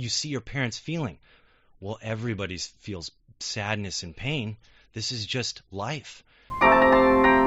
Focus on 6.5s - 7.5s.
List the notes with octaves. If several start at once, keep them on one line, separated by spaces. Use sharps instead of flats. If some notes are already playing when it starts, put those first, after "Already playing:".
Already playing: C6
C3 F3 A3 C4 A#5 D6
A5
A#5
A5 C6
G5 A#5